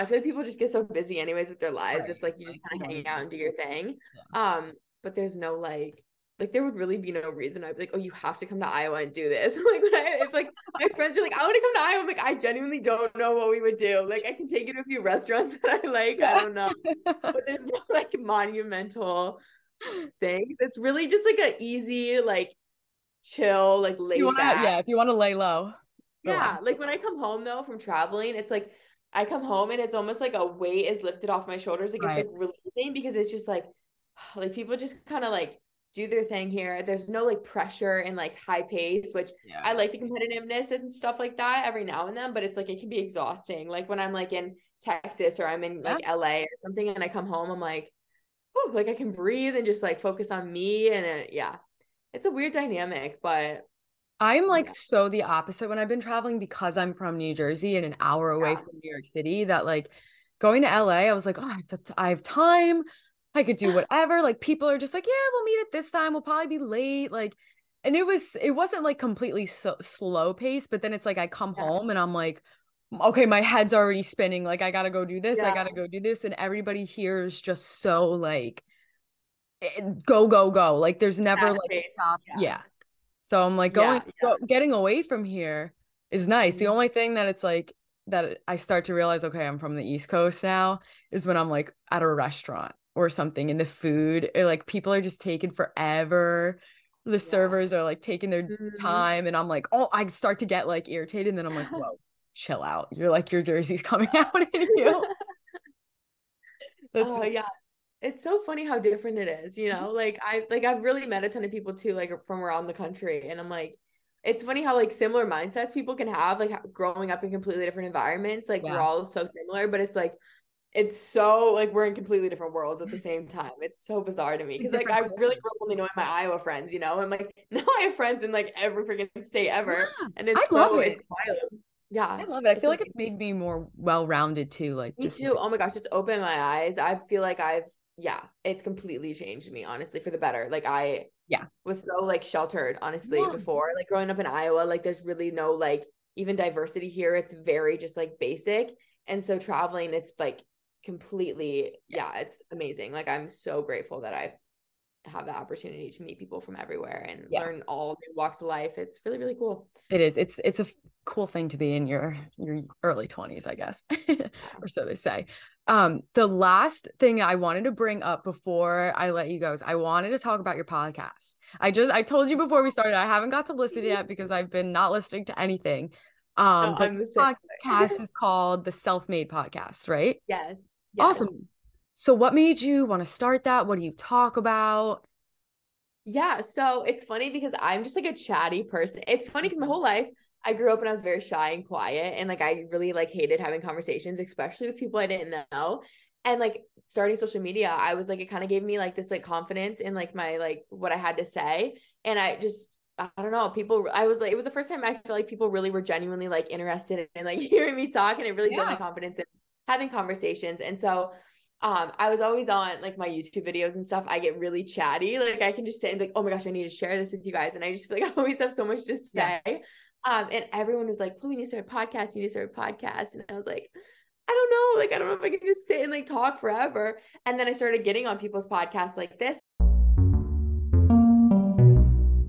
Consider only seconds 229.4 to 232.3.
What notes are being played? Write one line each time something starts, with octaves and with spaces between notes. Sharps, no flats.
A#1
F#2
D2
F2
A#3
G3
B2
B1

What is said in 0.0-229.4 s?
I feel like people just get so busy anyways with their lives. Right. It's like you just kind of hang out and do your thing. Um, but there's no like like there would really be no reason I'd be like, oh, you have to come to Iowa and do this. like when I it's like my friends are like, I want to come to Iowa. I'm like, I genuinely don't know what we would do. Like I can take you to a few restaurants that I like. I don't know. But there's no like monumental thing. It's really just like a easy, like chill, like You wanna, back. yeah, if you want to lay low. Yeah, relax. like when I come home though from traveling, it's like I come home and it's almost like a weight is lifted off my shoulders. Like Right. it's like relieving because it's just like like people just kind of like do their thing here. There's no like pressure and like high pace, which Yeah. I like the competitiveness and stuff like that every now and then, but it's like it can be exhausting. Like when I'm like in Texas or I'm in like LA or something and I come home, I'm like, oh, like I can breathe and just like focus on me. And it, yeah, it's a weird dynamic, but I'm like Yeah. so the opposite when I've been traveling because I'm from New Jersey and an hour away Yeah. from New York City that like going to LA, I was like, oh, I have, to- I have time. I could do whatever. Like people are just like, yeah, we'll meet at this time. We'll probably be late. Like, and it was, it wasn't like completely so slow pace, but then it's like I come Yeah. home and I'm like, okay, my head's already spinning. Like I gotta go do this. I gotta go do this. And everybody here is just so like, eh, go, go, go. Like there's never like Fast-paced. stop. Yeah. Yeah. So I'm like going, Yeah, go, getting away from here is nice. The Mhm. only thing that it's like that I start to realize, okay, I'm from the East Coast now, is when I'm like at a restaurant or something and the food, or, like people are just taking forever. The servers are like taking their Mhm. time, and I'm like, oh, I start to get like irritated, and then I'm like, whoa, chill out. You're like your jersey's coming out in you. That's Oh yeah. It's so funny how different it is, you mm-hmm. know? Like I like I've really met a ton of people too, like from around the country. And I'm like, it's funny how like similar mindsets people can have, like growing up in completely different environments. Like yeah. we're all so similar, but it's like it's so like we're in completely different worlds at the same time. It's so bizarre to me because like I really grew up only knowing my Iowa friends, you know, and like now I have friends in like every freaking state ever, yeah, and it's I so love it. it's wild. Yeah, I love it. I feel like it's made me more well rounded too. Like me just too. oh my gosh, it's opened my eyes. I feel like I've yeah, it's completely changed me honestly for the better. Like I yeah was so like sheltered honestly yeah. before like growing up in Iowa. Like there's really no like even diversity here. It's very just like basic. And so traveling, it's like completely yeah. yeah it's amazing like i'm so grateful that i have the opportunity to meet people from everywhere and yeah. learn all new walks of life. It's really really cool. It is. It's it's a cool thing to be in your your early 20s i guess or so they say. Um the last thing i wanted to bring up before i let you go is i wanted to talk about your podcast. I just i told you before we started i haven't got to listen yet because i've been not listening to anything. Um no, but the podcast is called the self-made podcast right? Yes. Yes. Awesome. So, what made you want to start that? What do you talk about? Yeah, so it's funny because I'm just like a chatty person. It's funny because my mm-hmm. whole life I grew up and I was very shy and quiet, and like I really like hated having conversations, especially with people I didn't know. And like starting social media, I was like it kind of gave me like this like confidence in like my like what I had to say, and I just I don't know. People, I was like, it was the first time I feel like people really were genuinely like interested in like hearing me talk, and it really yeah. built my confidence in having conversations. And so um, I was always on like my YouTube videos and stuff. I get really chatty. Like I can just sit say like, oh my gosh, I need to share this with you guys. And I just feel like I always have so much to say. Yeah. Um, and everyone was like, Chloe, you need to start a podcast. You need to start a podcast. And I was like, I don't know. Like, I don't know if I can just sit and like talk forever. And then I started getting on people's podcasts like this.